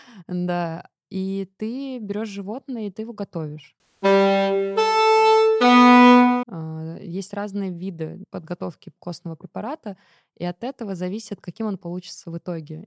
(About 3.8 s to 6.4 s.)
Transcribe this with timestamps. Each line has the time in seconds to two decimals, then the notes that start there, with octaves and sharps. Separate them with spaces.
4.03 G3
4.77 A4
5.62 B3